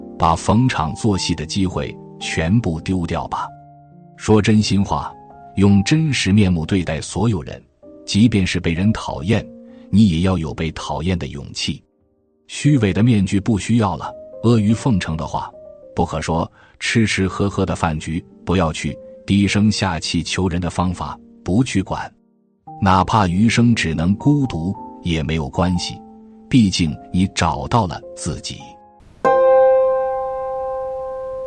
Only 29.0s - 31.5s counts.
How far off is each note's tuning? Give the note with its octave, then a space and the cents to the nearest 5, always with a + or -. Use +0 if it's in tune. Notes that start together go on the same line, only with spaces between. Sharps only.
C5 +0 G5 +25